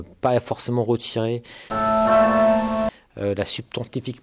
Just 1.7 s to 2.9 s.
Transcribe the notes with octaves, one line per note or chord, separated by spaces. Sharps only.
A2 A4
A#2 A3 C5
A5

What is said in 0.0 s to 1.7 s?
pas forcément retirer